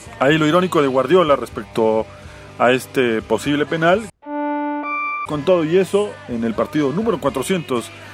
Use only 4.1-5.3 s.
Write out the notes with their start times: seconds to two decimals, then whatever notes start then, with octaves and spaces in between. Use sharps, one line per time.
4.27 D4
4.85 D6